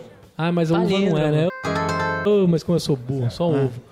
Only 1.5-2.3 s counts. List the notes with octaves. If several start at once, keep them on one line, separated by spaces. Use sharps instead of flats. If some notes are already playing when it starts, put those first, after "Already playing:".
Already playing: C5
F#2 E3 G#3 G#4
A4
C5
A4